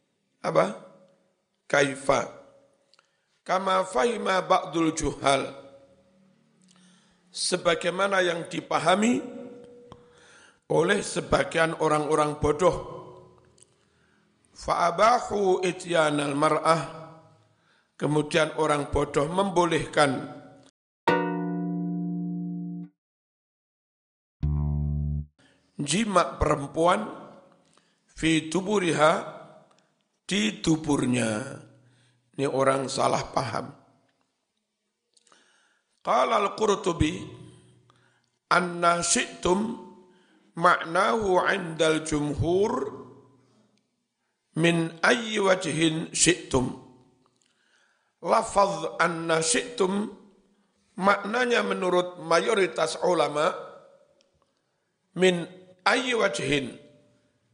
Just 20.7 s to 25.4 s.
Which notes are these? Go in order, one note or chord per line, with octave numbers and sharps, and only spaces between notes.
F3 D4 F#4 A#4 B4 A#5
D2